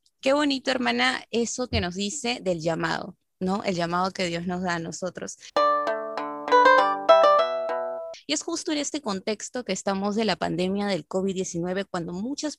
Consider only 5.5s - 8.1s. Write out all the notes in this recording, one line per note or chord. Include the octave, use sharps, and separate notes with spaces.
D3 D5
A3
D3
D3 B4
C5
G3 D5
G3 E5
D5
B2 E5
B2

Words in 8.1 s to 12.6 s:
Y es justo en este contexto que estamos de la pandemia del COVID-19, cuando muchas